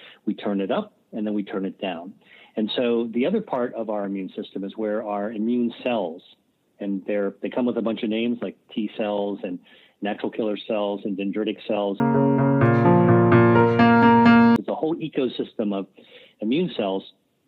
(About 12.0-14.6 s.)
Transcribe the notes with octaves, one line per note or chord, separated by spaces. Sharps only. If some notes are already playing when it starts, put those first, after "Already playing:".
Already playing: C#3 A#3
C#3
C#3
A#2
F3
A#2
A#2
A#4
A#3
A#3
A#3